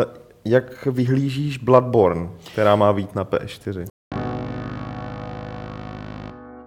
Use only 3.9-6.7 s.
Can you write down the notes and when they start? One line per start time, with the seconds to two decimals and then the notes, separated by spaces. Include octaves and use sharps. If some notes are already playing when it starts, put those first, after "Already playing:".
4.12 G#1 D2 B2